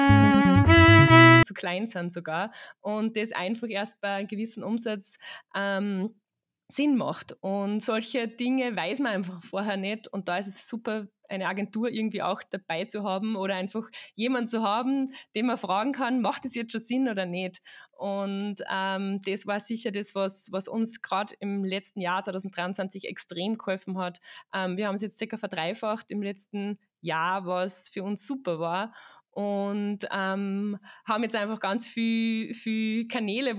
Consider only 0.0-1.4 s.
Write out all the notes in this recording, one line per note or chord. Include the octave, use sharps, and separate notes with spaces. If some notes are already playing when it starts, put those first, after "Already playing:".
Already playing: C#4
G#2
G#3
G#3
F#3
G#2
F#2 E4
F#2
G#2
C#3
B2 E4